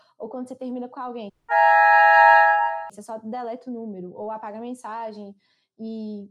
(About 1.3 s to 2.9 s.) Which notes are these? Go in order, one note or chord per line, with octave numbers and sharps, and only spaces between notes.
E5 G#5 A#5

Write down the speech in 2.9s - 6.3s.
você só deleta o número, ou apaga a mensagem, e